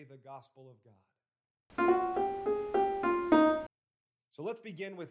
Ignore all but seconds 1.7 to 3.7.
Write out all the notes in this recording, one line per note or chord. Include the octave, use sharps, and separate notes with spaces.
F4
F#4
G4
G#4
G4
F4
D#4